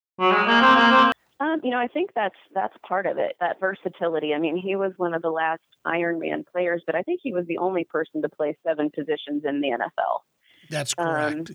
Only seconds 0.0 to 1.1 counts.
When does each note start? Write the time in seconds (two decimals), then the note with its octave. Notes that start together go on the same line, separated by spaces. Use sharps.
0.20 F#3
0.31 G#3
0.47 A#3
0.61 C4
0.76 A#3
0.91 C4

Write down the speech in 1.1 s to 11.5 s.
Um, you know, I think that's that's part of it. That versatility. I mean, he was one of the last Ironman players, but I think he was the only person to play seven positions in the NFL. That's correct.